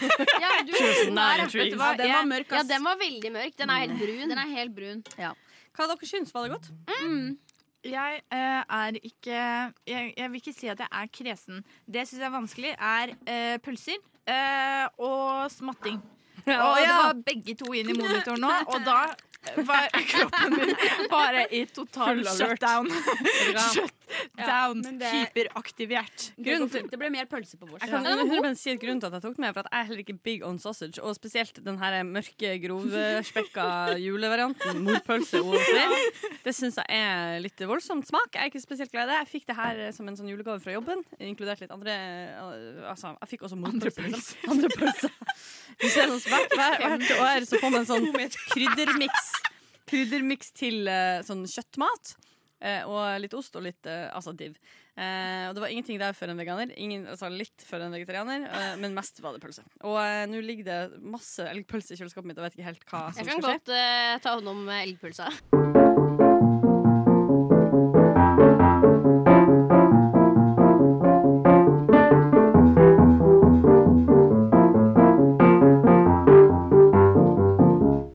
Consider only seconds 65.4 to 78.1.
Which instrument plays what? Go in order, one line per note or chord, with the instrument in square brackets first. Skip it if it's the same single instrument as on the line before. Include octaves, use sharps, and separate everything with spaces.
[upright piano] D3
A3 C#4 F4
D3
A3 C#4 F4
A#2
F3 A#3
A#2
F3 A#3
C#3
E3 A3 D4
C#3
E3 A3 D4
F2
D3 A3 C#4
F2
D3 A3 C#4
C#3
F3 C#4 E4
C#3
F3 C#4 E4
A#2
F3 A#3 E4
A#2
F3 A#3 E4
C#3
F3 C#4 F4
C#3
F3 C#4 F4
D3
A3 D4
D3
A3 D4
E2
E3 G3
E2
E3 G3
E2
D3 G3 A#3 D4
E2
D3 G3 A#3 D4
A2
F3 A#3 E4
A2
F3 A#3 E4
C#3
F3 A#3
C#3
F3 A#3
F2
D3 G3
F2
D3 G3
G2
D3 F3 A#3 D4
G2
D3 F3 A#3 D4
C#2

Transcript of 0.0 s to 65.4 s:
Ja, du, Nine Vet du hva? Ja, den var mørk, Ja, den var veldig mørk. Den er helt brun. Den er helt brun. Hva dere syns? Var det godt? Jeg eh, er ikke jeg, jeg vil ikke si at jeg er kresen. Det jeg syns er vanskelig, er eh, pølser eh, og smatting. og det var begge to inn i monitoren nå, og da var kroppen min bare i total shutdown. shutdown. det- Hyperaktivert. Grunnen til Det ble mer pølse på vårs. Jeg kan 100 si et grunn til at jeg tok den med, for at jeg er heller ikke big on sausage. Og spesielt den her mørke, grovspekka julevarianten, morpølse OSV. Det syns jeg er litt voldsomt smak. Jeg er ikke spesielt glad i det. Jeg fikk det her som en sånn julegave fra jobben, inkludert litt andre eh, Altså, jeg fikk også morpølse. Liksom. Andre pølser. Du ser hvert, hvert, hvert år så får man en sånn kryddermiks. Kryddermiks til eh, sånn kjøttmat. Eh, og litt ost og litt eh, altså div. Og det var ingenting der for en veganer. Ingen, altså litt for en vegetarianer, men mest var det pølse. Og nå ligger det masse elgpølse i kjøleskapet mitt og vet ikke helt hva som skal skje. Jeg kan godt uh, ta hånd om elgpølsa.